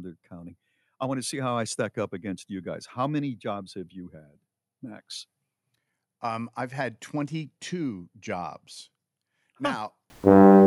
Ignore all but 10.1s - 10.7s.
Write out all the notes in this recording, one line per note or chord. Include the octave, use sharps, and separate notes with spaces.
G2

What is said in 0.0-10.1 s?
they're counting. I want to see how I stack up against you guys. How many jobs have you had, Max? Um, I've had 22 jobs. Now,